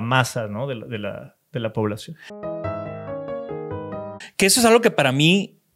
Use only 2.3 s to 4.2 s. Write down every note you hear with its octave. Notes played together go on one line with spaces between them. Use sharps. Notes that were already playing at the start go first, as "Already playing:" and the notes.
Already playing: G#3
E3 D#5
G#2 E5
D#3 E5
C#4 C#5
A#3 C#5
D#3 G#4
G#2 B4
G3 D#5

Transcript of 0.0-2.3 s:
masa, ¿no? De la- de la población.